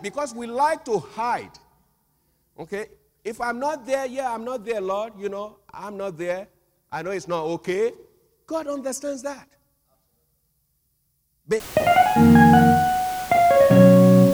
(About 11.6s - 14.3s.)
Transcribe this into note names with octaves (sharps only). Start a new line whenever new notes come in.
D#5
F5
F#5
G#5
F2 D#3 A#3
G#5
F#5
F5
C#5
D#5
B2 F#3 C#4 C#5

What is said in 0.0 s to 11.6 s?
because we like to hide. Okay? If I'm not there, yeah, I'm not there, Lord. You know, I'm not there. I know it's not okay. God understands that. But